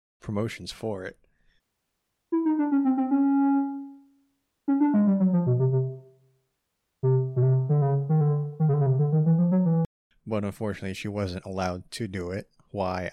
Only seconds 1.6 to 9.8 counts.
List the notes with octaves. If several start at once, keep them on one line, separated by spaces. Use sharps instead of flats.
E4
D#4
D4
C#4
C4
C4
C#4
C#4
D4
G#3
G3
F#3
F3
B2
C3
C3
C3
B2
C3
D3
C#3
D#3
D3
D#3
C#3
D3
C#3
C3
D3
D#3
E3
F3
F#3
E3